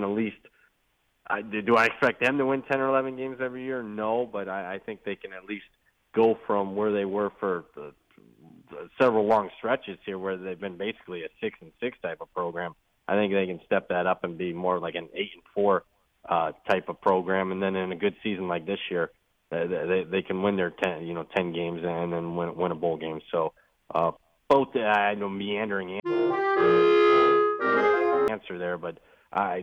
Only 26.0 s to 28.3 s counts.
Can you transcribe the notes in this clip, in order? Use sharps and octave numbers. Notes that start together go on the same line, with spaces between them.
C2 C3 D#3 F4
G4
C2 A#2 F3 F4 G#4
C#2 C3 D#3
C2 A#2 G#3 C4 G4 A#4
G#4 C5
F4 G#4
C#3 G3 C4 F4